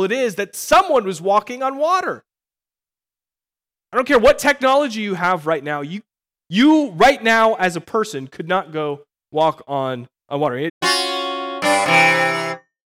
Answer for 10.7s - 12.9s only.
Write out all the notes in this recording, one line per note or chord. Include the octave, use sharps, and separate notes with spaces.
C#4 F4 F#4
G2 D4
C3 E3